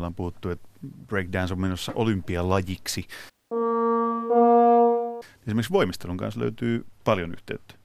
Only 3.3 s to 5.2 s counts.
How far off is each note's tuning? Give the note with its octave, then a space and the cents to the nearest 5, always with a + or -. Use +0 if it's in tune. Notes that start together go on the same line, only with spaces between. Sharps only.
A#3 -15
A#3 +20